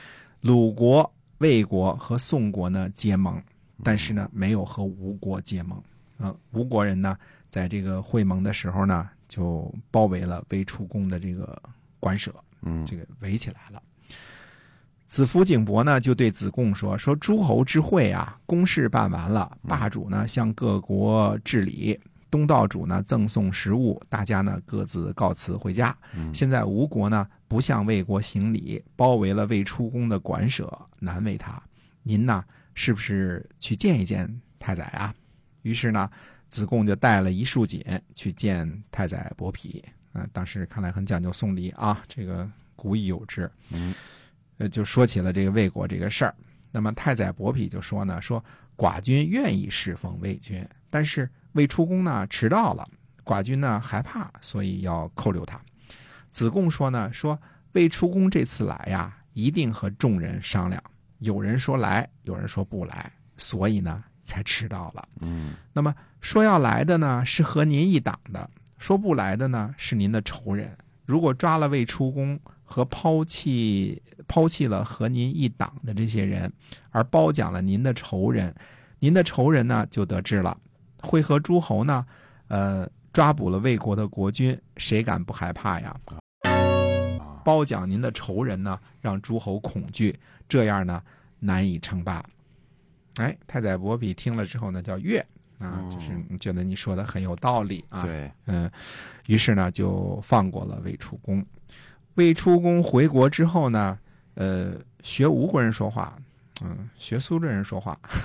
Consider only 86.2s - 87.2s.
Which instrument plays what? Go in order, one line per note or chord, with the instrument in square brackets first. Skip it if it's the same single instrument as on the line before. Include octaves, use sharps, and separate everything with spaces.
[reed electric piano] F#2 [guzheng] B2 A5 [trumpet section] C#5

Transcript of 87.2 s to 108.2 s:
褒奖您的仇人呢，让诸侯恐惧，这样呢难以称霸。哎，太宰伯比听了之后呢，叫悦啊，就是觉得你说的很有道理啊。对，嗯，于是呢就放过了魏出公。魏出公回国之后呢，呃，学吴国人说话，嗯，学苏州人说话，